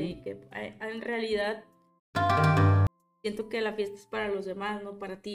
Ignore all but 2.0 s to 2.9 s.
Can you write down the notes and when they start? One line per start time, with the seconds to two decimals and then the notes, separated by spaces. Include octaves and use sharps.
2.15 G2 F4
2.29 G4
2.37 D#3
2.44 G4
2.57 G2